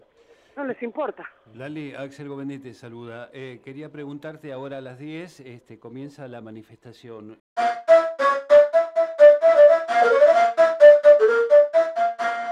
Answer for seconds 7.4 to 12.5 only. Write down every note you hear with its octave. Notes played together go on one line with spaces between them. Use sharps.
F5
E5
C#5
D5
E5
E5
D5
E5
D5
E5
F5
A#4
C#5
D5
E5
F5
E5
D5
D5
A4
A#4
D5
E5
F5
F5